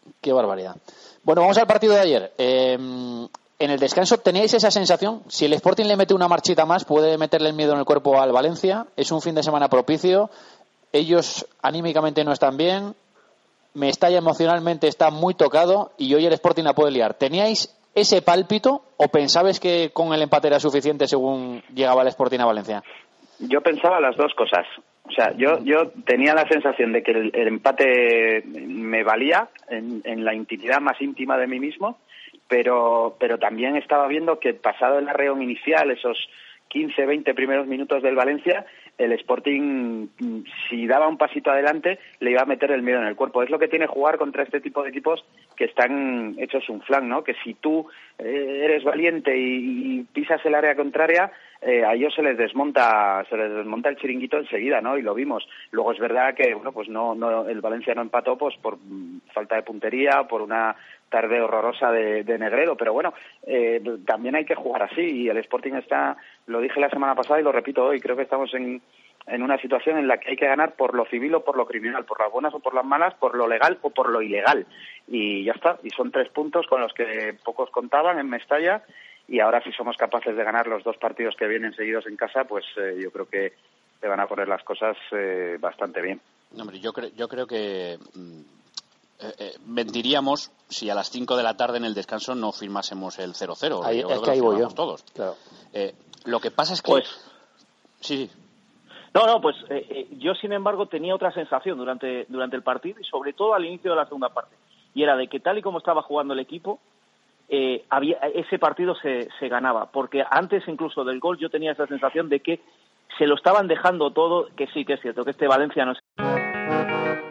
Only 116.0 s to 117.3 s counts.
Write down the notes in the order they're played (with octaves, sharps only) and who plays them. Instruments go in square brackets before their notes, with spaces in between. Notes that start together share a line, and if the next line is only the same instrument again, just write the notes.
[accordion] C#3 E3 [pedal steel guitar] G#3
[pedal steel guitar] F#4
G#3
[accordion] B2 D#3
[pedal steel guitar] G#3
[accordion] B2 D#3 [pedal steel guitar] A#4
[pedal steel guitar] D#4